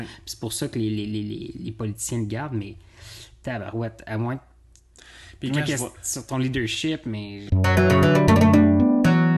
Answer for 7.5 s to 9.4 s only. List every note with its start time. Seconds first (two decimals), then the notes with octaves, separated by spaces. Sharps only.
7.52 F#2
7.64 F#3
7.77 E3 F#3
7.90 C#3
8.02 D3 E3
8.15 G3
8.27 F#2 A3
8.36 G3
8.41 A3
8.53 G3 D4
8.80 B3
9.04 E3 F#3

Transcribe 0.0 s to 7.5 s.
Puis c'est pour ça que les, les, les, les, les politiciens le gardent, mais tabarouette, à moins, Puis quand je que vois- sur ton leadership, mais...